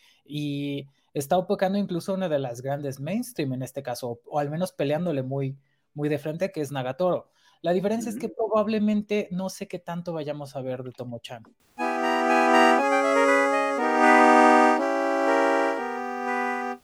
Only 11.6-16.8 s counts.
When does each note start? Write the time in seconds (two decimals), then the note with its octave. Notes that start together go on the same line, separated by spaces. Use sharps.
11.79 B3 E4 G4 G#5
12.03 A#5
12.29 G#5
12.53 A#5
12.78 C#4 G#4 G#5
12.91 G5
13.03 E5
13.15 A#4
13.27 B4
13.52 D#5
13.78 B3 D#4 G4 A#4
14.02 B4
14.77 C#4 E4 G4
15.27 A#4
15.76 B3 G4
16.26 B4